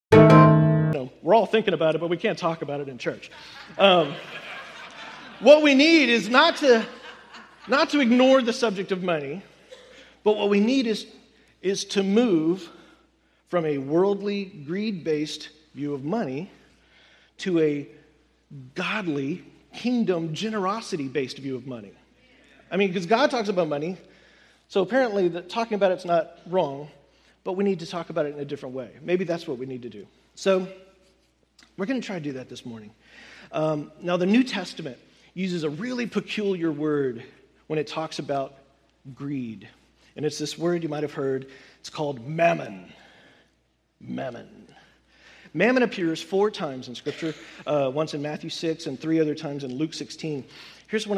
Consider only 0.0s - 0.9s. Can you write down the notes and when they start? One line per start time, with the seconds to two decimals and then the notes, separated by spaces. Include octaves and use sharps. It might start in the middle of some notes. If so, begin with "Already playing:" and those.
0.12 D#3 A3
0.29 D#3 C4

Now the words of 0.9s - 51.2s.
know, we're all thinking about it, but we can't talk about it in church. Um, what we need is not to, not to ignore the subject of money, but what we need is, is to move from a worldly, greed based view of money to a godly, kingdom, generosity based view of money. I mean, because God talks about money, so apparently the, talking about it's not wrong, but we need to talk about it in a different way. Maybe that's what we need to do. So, we're going to try to do that this morning. Um, now, the New Testament uses a really peculiar word when it talks about greed. And it's this word you might have heard. It's called mammon. Mammon. Mammon appears four times in Scripture, uh, once in Matthew 6 and three other times in Luke 16. Here's one